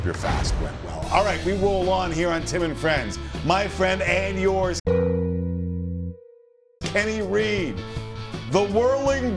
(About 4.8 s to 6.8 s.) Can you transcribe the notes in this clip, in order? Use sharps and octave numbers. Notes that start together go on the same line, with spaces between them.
F2 A#4 B4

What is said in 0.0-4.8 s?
your fast went well. All right, we roll on here on Tim and Friends. My friend and yours,